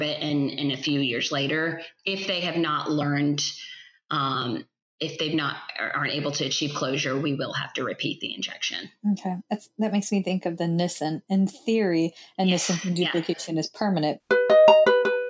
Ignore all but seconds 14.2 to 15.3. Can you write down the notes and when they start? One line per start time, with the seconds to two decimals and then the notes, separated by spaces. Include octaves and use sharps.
14.31 B4
14.50 D#5
14.68 A#5
14.86 B4
15.05 B4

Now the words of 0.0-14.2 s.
it in, in a few years later if they have not learned um, if they've not aren't able to achieve closure, we will have to repeat the injection. Okay, That's, that makes me think of the Nissen. In theory, a yes. Nissen duplication yeah. is permanent,